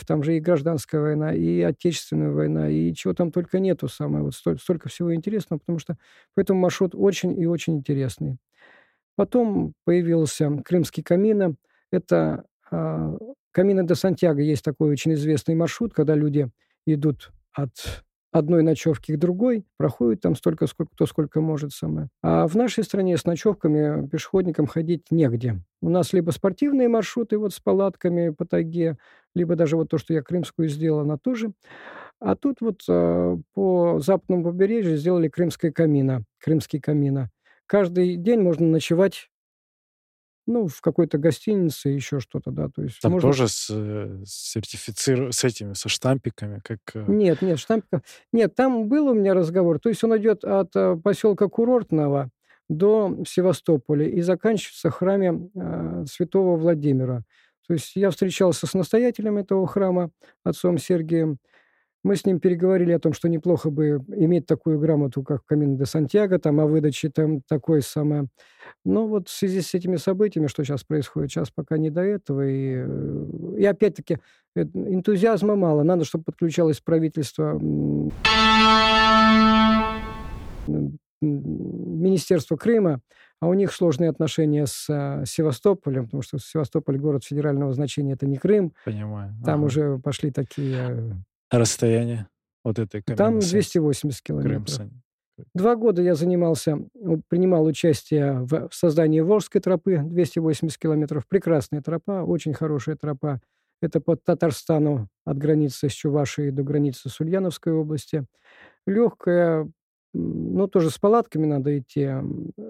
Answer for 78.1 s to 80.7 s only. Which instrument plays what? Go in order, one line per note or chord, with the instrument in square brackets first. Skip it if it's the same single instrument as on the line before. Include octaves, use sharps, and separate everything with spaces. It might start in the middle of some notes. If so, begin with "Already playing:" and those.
[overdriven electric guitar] A3 A4